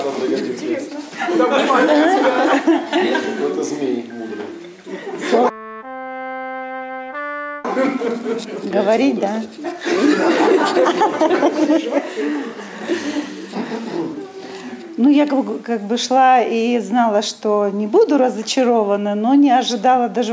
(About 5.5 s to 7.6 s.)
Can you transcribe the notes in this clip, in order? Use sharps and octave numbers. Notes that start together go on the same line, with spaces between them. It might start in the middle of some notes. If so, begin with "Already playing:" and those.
Already playing: A3
C4
D4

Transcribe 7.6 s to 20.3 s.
Говорить, да. Ну, я как бы, шла и знала, что не буду разочарована, но не ожидала даже